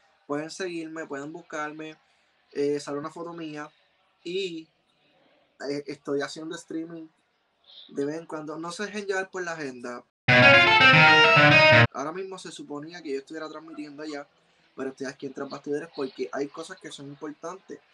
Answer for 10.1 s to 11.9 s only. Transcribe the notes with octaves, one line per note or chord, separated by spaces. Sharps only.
B2
C#4
F4
A4
C4
D#3
A#4
E5
D3
D#4
A#2